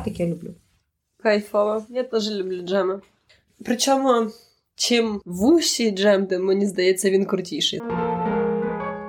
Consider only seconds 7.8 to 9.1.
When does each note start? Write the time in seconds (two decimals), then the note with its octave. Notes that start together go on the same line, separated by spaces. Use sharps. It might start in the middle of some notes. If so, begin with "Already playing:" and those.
Already playing: A#3
7.90 F3 A#4
7.98 A4
8.16 A4
8.25 G#3 A#4
8.62 G#3 B4
8.80 C#5